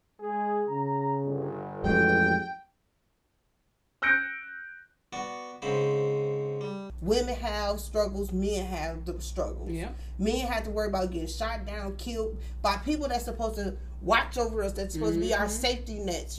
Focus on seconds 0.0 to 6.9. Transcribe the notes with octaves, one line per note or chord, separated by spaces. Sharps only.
G#3 G#4
C#3 A#5
G1
A1 F2 F#3 G#3 G5
E6 F#6 G6 A#6 C#7 D7
B3 F#4 D5
G#2 C#3 C4 C5 B5
G3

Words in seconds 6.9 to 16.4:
Women have struggles, men have the struggles. Yeah. Men have to worry about getting shot down, killed by people that's supposed to watch over us, that's supposed mm-hmm. to be our mm-hmm. safety nets.